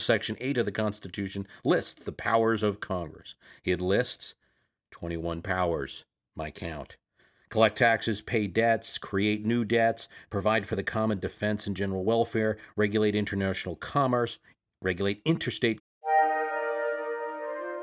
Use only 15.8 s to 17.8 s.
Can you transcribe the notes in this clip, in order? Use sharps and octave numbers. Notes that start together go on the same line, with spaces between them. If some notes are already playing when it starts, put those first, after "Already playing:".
A#4 D#5 G5
D#4
D#5
A#4
D5
D#4
A#4
D#4
A#4
D#4
C5 D5
F4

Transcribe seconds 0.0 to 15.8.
Section 8 of the Constitution lists the powers of Congress. It lists 21 powers, my count collect taxes, pay debts, create new debts, provide for the common defense and general welfare, regulate international commerce, regulate interstate